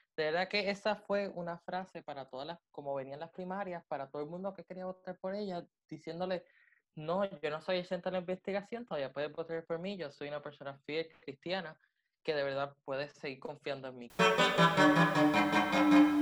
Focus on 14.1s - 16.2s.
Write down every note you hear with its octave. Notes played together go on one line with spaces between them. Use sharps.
F#3 A3
G3 B3
E3 G3
D3 F#3
E3 G3
D3
G2
G2
F#2
F#2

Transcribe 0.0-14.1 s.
De verdad que esa fue una frase para todas las, como venían las primarias, para todo el mundo que quería votar por ella, diciéndole, no, yo no soy exento de la investigación, todavía puedes votar por mí, yo soy una persona fiel cristiana que de verdad puedes seguir confiando en mí.